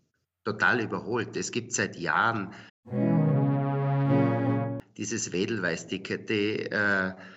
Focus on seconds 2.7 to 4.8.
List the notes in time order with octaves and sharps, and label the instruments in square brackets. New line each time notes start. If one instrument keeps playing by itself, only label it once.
[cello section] B2 G#3 C#4
[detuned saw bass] E3
D#3
C#3
[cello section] A#2 F#3 C#4